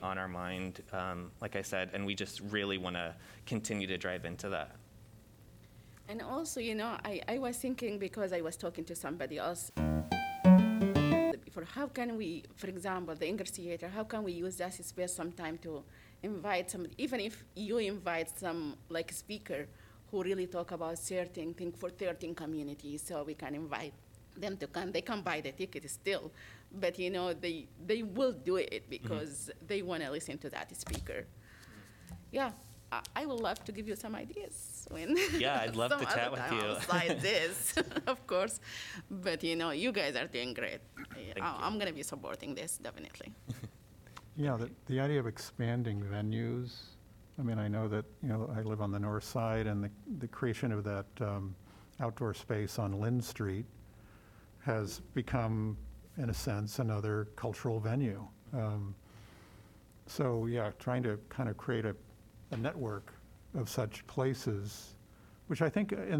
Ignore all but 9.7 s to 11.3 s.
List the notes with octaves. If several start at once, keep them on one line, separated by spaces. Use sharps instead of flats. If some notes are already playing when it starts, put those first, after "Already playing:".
D#2
G5
F#3
A3
G3
D3
E4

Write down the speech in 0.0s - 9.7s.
on our mind, um, like I said, and we just really want to continue to drive into that. And also, you know, I, I was thinking because I was talking to somebody else